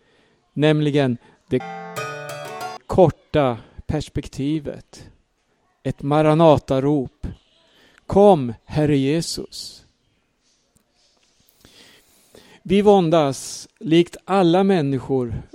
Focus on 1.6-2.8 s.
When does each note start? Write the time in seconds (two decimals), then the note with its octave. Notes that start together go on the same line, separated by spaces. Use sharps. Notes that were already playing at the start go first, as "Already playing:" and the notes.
Already playing: F3 A3 G5
1.96 D3 D#5
2.29 E5
2.45 F#3 A3
2.61 F5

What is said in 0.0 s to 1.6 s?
Nämligen det